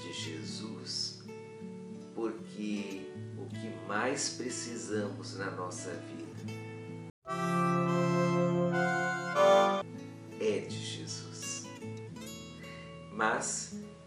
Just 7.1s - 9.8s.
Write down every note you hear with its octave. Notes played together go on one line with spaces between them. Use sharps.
C#3 F3 G4 E5
C5
C5 F5 F#5
G3 B3 F4 A4 D6